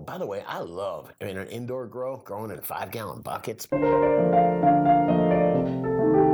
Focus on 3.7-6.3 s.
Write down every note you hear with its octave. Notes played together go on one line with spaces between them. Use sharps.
D3 C5
A#4
C5
D5
F3 A3
F5
D3 F5
F5
F3 A3 D#5
D5
C3
A4
D#3 A3
G4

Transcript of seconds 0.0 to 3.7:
By the way, I love I mean an indoor grow growing in five gallon buckets,